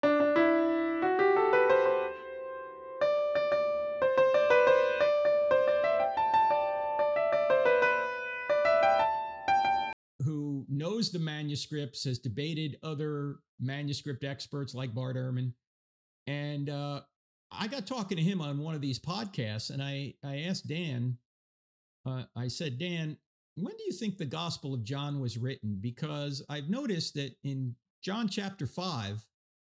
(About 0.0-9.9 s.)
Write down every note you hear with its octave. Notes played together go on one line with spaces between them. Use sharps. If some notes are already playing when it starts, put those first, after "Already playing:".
D4
D4
E4
F#4
G4
A4
B4
C5
C5
D5
D5
D5
C5
C5
D5
B4
C5
D5
D5
C5
D5
E5
G5
A5
A5
D5
D5
E5
D5
C5
B4
B4
D5
E5
G5
A5
G5
G5